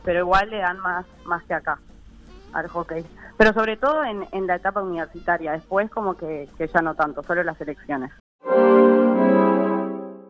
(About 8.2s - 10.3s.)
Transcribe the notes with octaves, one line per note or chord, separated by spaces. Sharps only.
G3 A#3 D4 G4 C5
G3 C4 E4 G#4 C#5